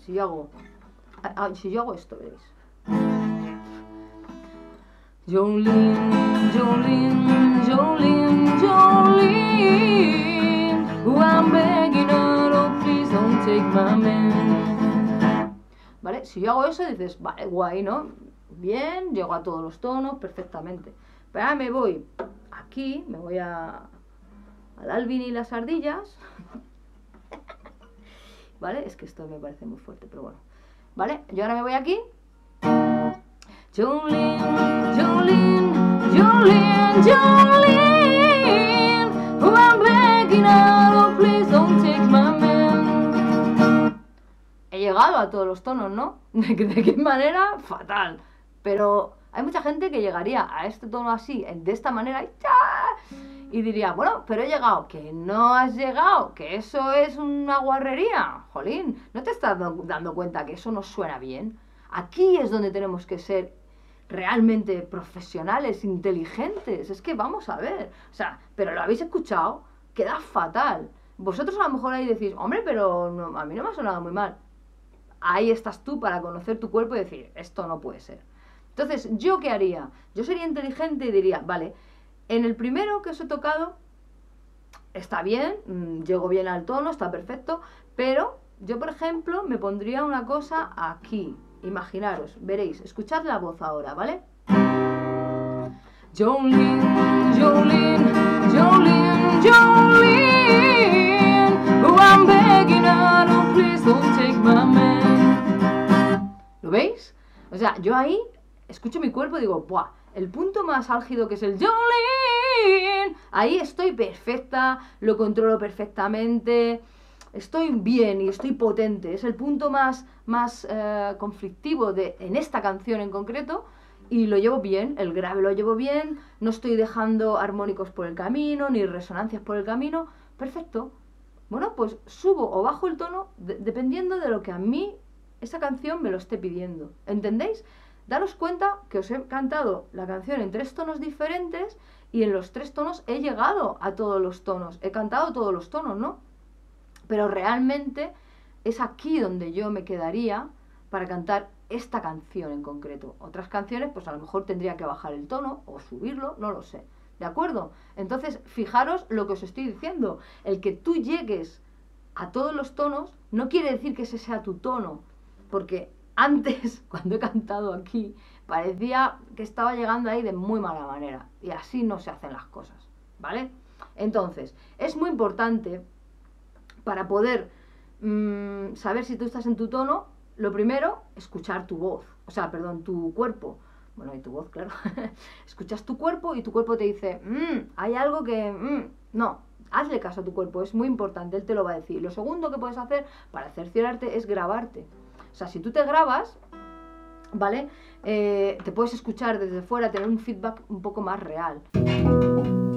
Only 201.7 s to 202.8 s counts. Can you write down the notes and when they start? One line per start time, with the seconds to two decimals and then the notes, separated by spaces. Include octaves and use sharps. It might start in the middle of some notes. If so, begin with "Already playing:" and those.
201.74 E2 B2
201.98 E2
202.05 B3
202.21 E3
202.37 B3
202.44 F#3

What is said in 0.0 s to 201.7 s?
Si yo hago, ah, ah, si yo hago esto, veréis. Si yo hago eso, dices, vale, guay, ¿no? Bien, llego a todos los tonos perfectamente. Pero ahora me voy aquí, me voy a, al Alvin y las ardillas. ¿Vale? Es que esto me parece muy fuerte, pero bueno. ¿Vale? Yo ahora me voy aquí. Jolene, Jolene, Jolene, Jolene, I'm llegado a todos los tonos, ¿no? ¿De, qué manera? Fatal. Pero hay mucha gente que llegaría a este tono así, de esta manera, y diría, bueno, pero he llegado, que no has llegado, que eso es una guarrería. Jolín, ¿no te estás dando cuenta que eso no suena bien? Aquí es donde tenemos que ser realmente profesionales, inteligentes. Es que vamos a ver. O sea, pero lo habéis escuchado, queda fatal. Vosotros a lo mejor ahí decís, hombre, pero a mí no me ha sonado muy mal ahí estás tú para conocer tu cuerpo y decir, esto no puede ser. Entonces, ¿yo qué haría? Yo sería inteligente y diría, vale, en el primero que os he tocado, está bien, mm, llego bien al tono, está perfecto, pero yo, por ejemplo, me pondría una cosa aquí. Imaginaros, veréis, escuchad la voz ahora, ¿vale? Please. O sea, yo ahí escucho mi cuerpo y digo, ¡buah! El punto más álgido que es el Jolene, ahí estoy perfecta, lo controlo perfectamente, estoy bien y estoy potente. Es el punto más, más eh, conflictivo de, en esta canción en concreto y lo llevo bien, el grave lo llevo bien, no estoy dejando armónicos por el camino, ni resonancias por el camino, perfecto. Bueno, pues subo o bajo el tono dependiendo de lo que a mí esa canción me lo esté pidiendo. ¿Entendéis? daros cuenta que os he cantado la canción en tres tonos diferentes y en los tres tonos he llegado a todos los tonos, he cantado todos los tonos, ¿no? Pero realmente es aquí donde yo me quedaría para cantar esta canción en concreto. Otras canciones, pues a lo mejor tendría que bajar el tono o subirlo, no lo sé. ¿De acuerdo? Entonces, fijaros lo que os estoy diciendo. El que tú llegues a todos los tonos no quiere decir que ese sea tu tono, porque antes, cuando he cantado aquí, parecía que estaba llegando ahí de muy mala manera. Y así no se hacen las cosas, ¿vale? Entonces, es muy importante para poder mm, saber si tú estás en tu tono, lo primero, escuchar tu voz, o sea, perdón, tu cuerpo. Bueno, y tu voz, claro. Escuchas tu cuerpo y tu cuerpo te dice, mmm, hay algo que... Mm, no, hazle caso a tu cuerpo, es muy importante, él te lo va a decir. Lo segundo que puedes hacer para cerciorarte es grabarte. O sea, si tú te grabas, ¿vale? Eh, te puedes escuchar desde fuera, tener un feedback un poco más real.